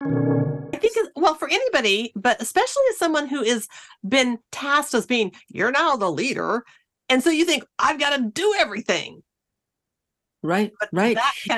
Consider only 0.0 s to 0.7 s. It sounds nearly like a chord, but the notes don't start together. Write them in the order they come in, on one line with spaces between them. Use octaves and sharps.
C#4 D#3 B2 D3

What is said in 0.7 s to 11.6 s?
think, well, for anybody, but especially as someone who has been tasked as being, you're now the leader. And so you think, I've got to do everything. Right, but right. That can